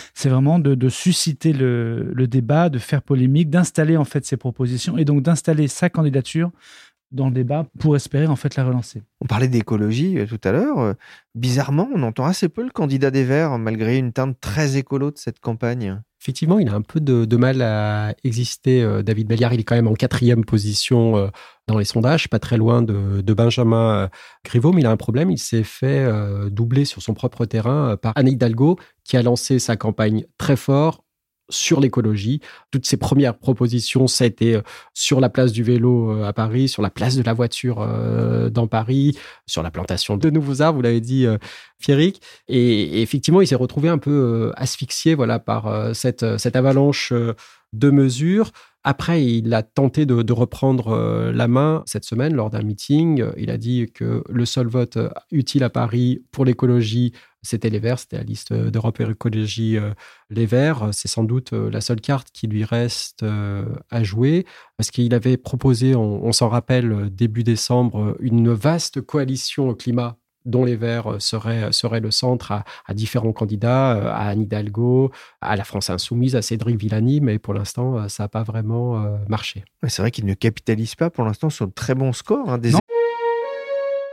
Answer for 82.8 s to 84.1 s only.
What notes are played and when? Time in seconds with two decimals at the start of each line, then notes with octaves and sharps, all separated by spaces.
82.91 A#4
83.45 C#5